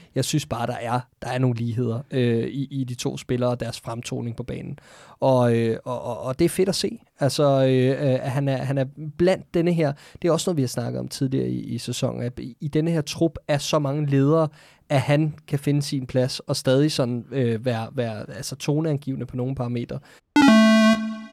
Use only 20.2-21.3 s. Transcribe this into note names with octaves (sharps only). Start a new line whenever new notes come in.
D4
C#4
A3